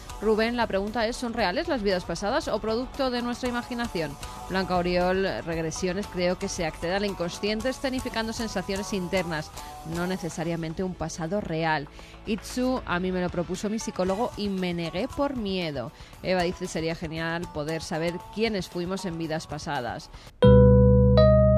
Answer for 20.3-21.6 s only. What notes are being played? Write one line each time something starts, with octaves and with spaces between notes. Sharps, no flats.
C#2 B2 G3 B4
D#5